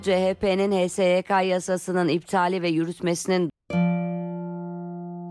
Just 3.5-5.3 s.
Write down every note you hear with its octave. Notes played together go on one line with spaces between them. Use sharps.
F3 D5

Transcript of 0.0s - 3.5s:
CHP'nin HSYK yasasının iptali ve yürütmesinin